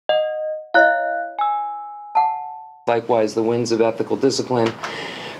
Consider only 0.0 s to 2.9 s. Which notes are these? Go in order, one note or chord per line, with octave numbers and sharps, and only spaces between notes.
D#5 F#5
E4 C#5 D#5 F5 F#6
G#5 E6
F#5 A5